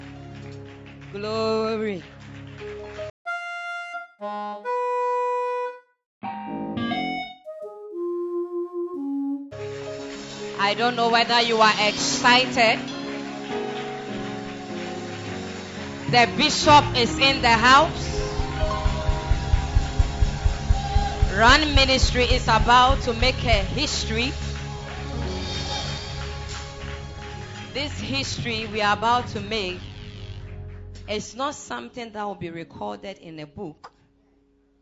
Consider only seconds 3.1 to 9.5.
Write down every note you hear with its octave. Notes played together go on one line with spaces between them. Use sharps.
F5
G#3
B4
G#2 G5 A#5
A1
A#3
F1 F5 F#5
D#5
G#4
F4
C#4